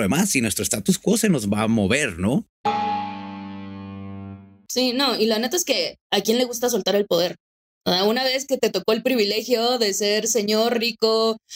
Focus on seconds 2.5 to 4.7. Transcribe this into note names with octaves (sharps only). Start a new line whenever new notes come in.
G2 A3 G#5 D#6